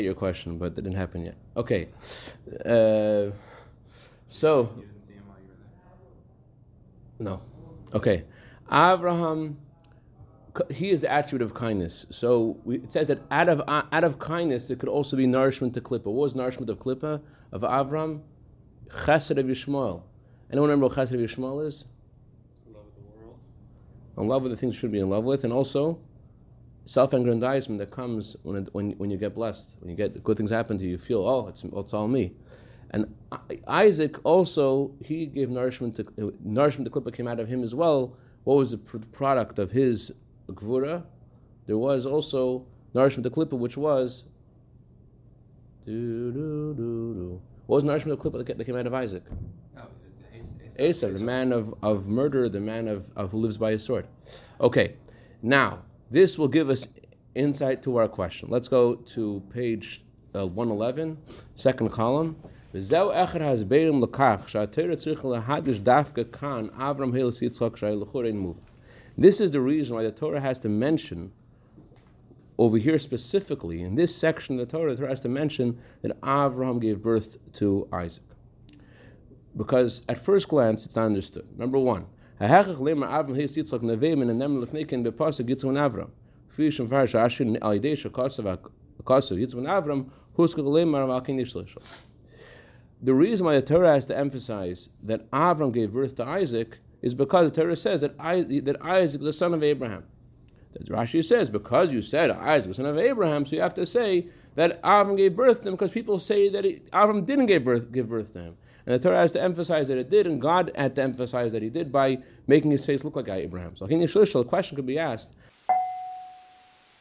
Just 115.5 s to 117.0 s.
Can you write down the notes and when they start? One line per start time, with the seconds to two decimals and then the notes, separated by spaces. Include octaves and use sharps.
115.69 F#5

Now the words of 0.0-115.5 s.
your question, but that didn't happen yet. Okay. Uh, so, You didn't see him while you were there. no. Okay. Abraham, he is the attribute of kindness. So we, it says that out of, out of kindness, there could also be nourishment to Klippa. What was nourishment of Klippa? Of Avram? Chesed of Yishmael. Anyone remember what Chesed of Yishmael is? Love of the world. in love with the things you should be in love with, and also self-aggrandizement that comes when, it, when, when you get blessed, when you get good things happen to you, you feel, oh, it's, it's all me. And Isaac also, he gave nourishment to, uh, nourishment to Klippa came out of him as well. What was the pr- product of his gvura? There was also nourishment to Klippa, which was, do, do, do, do. What was nourishment to Klippa that ca- that came out of Isaac? Oh, it's Asa. Asa, the man of, of murder, the man of, of who lives by his sword. Okay, now this will give us insight to our question. Let's go to page uh, 111, second column. וזהו אחד ההסברים לכך שהתרא צריך להדש דווקא כאן אברהם הילס יצחק שהיה לכאורה אין מובן. This is the reason why the Torah has to mention over here specifically, in this section of the Torah, the Torah has to mention that Abraham gave birth to Isaac. because at first glance it's not understood. Number one. The reason why the Torah has to emphasize that Avram gave birth to Isaac is because the Torah says that, that Isaac is the son of Abraham. That Rashi says, because you said Isaac was the son of Abraham, so you have to say that Avram gave birth to him because people say that he, Avram didn't give birth, give birth to him. And the Torah has to emphasize that it did, and God had to emphasize that he did by making his face look like Abraham. So the question could be asked,